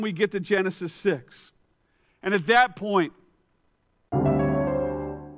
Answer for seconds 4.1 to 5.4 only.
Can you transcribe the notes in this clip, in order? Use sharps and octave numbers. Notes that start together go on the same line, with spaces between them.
D2 D3 G3 C4 F5
E5
C#5
C#5
C5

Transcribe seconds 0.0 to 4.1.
we get to Genesis 6. And at that point,